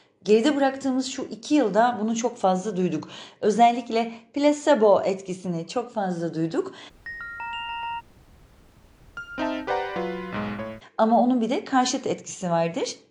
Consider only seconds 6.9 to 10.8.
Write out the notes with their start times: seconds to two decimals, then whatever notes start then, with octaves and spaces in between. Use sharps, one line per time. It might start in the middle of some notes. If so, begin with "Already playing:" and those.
7.06 A#6
7.21 F6
7.40 A#5
7.53 F7
7.69 A#5
7.83 A#5
9.17 F6
9.38 C4 D#4 E5 A5
9.67 G4 B4 C5 D5 F#5 A#5
9.96 F#3 F4 B4
10.32 B1 G#2 G#3
10.58 A2 C#5